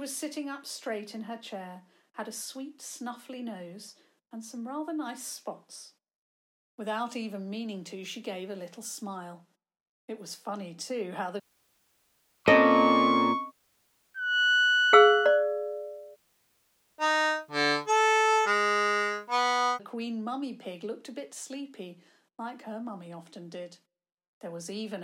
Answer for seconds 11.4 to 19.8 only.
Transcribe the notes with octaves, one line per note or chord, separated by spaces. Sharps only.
A#2 C4 C#4 A4 D#5 C#6
F#6
G#4 F5 E6
D5
D#4
D3
A4
G#3
B3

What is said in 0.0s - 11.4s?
was sitting up straight in her chair, had a sweet, snuffly nose, and some rather nice spots Without even meaning to, she gave a little smile. It was funny, too, how the